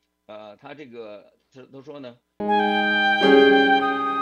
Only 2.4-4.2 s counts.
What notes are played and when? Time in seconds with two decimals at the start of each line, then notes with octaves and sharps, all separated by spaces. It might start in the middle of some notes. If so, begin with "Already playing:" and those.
Already playing: G#3 D#4 G#4
2.48 G#5
2.59 G5
3.21 G3 C#4 G#4
3.81 D#6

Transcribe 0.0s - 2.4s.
呃，他这个他他说呢。